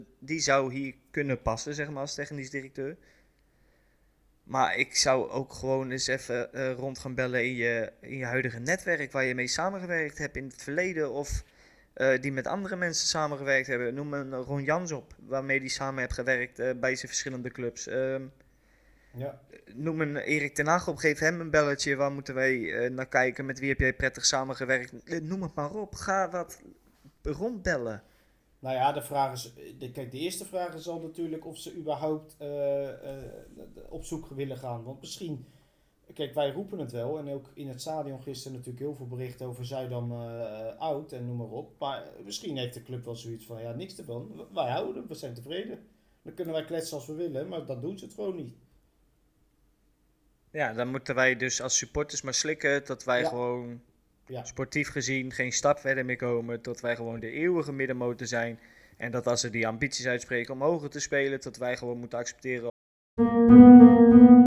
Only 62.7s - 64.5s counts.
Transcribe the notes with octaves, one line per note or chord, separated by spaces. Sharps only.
A#3
B3
A#3
B3